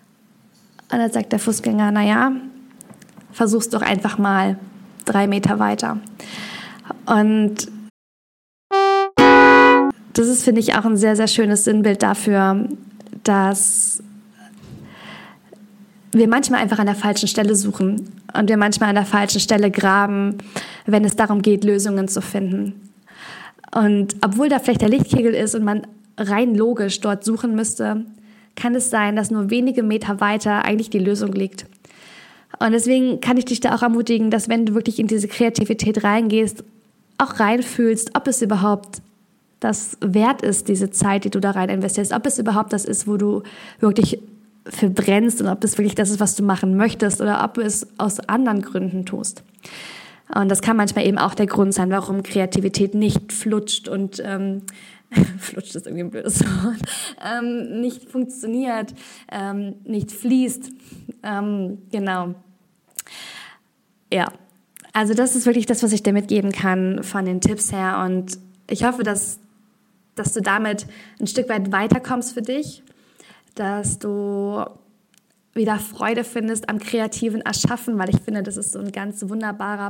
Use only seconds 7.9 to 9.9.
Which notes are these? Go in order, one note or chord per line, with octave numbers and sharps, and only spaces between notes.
G4
C#4 F#4 G#4 B4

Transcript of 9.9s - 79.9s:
das ist, finde ich, auch ein sehr, sehr schönes Sinnbild dafür, dass wir manchmal einfach an der falschen Stelle suchen und wir manchmal an der falschen Stelle graben, wenn es darum geht, Lösungen zu finden. Und obwohl da vielleicht der Lichtkegel ist und man rein logisch dort suchen müsste, kann es sein, dass nur wenige Meter weiter eigentlich die Lösung liegt. Und deswegen kann ich dich da auch ermutigen, dass wenn du wirklich in diese Kreativität reingehst, auch reinfühlst, ob es überhaupt das wert ist, diese Zeit, die du da rein investierst, ob es überhaupt das ist, wo du wirklich verbrennst und ob das wirklich das ist, was du machen möchtest oder ob du es aus anderen Gründen tust. Und das kann manchmal eben auch der Grund sein, warum Kreativität nicht flutscht und ähm, flutscht ist irgendwie ein blödes Wort, ähm, nicht funktioniert, ähm, nicht fließt. Ähm, genau. Ja, also das ist wirklich das, was ich dir mitgeben kann von den Tipps her. Und ich hoffe, dass, dass du damit ein Stück weit weiterkommst für dich, dass du wieder Freude findest am kreativen Erschaffen, weil ich finde, das ist so ein ganz wunderbarer